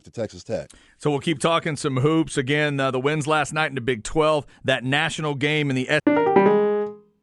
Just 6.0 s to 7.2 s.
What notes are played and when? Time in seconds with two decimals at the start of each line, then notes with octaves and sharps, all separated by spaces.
6.07 D4
6.16 A#4
6.26 G4
6.36 G3
6.46 G#3